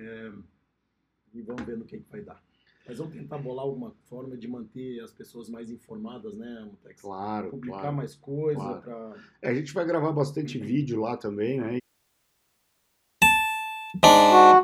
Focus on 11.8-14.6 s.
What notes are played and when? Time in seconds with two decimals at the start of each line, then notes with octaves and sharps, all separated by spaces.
13.22 A5
14.03 G#2 D4
14.32 F#4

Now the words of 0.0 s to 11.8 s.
e vamos ver no que, que vai dar. Mas vamos tentar bolar alguma forma de manter as pessoas mais informadas, né, Mutex? Claro, Publicar claro. mais coisa claro. para É, A gente vai gravar bastante vídeo lá também, né?